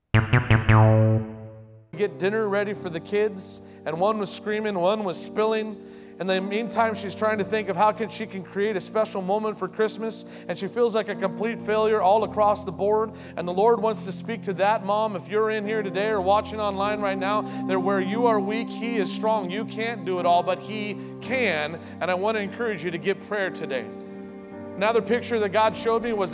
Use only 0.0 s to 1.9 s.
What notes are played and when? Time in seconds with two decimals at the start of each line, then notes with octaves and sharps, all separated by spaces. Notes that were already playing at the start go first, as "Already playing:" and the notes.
0.14 A2
0.33 B2
0.50 A2
0.69 A2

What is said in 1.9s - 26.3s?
get dinner ready for the kids, and one was screaming, one was spilling. In the meantime, she's trying to think of how can she can create a special moment for Christmas, and she feels like a complete failure all across the board. And the Lord wants to speak to that mom. If you're in here today or watching online right now, that where you are weak, He is strong. You can't do it all, but He can. And I want to encourage you to get prayer today. Another picture that God showed me was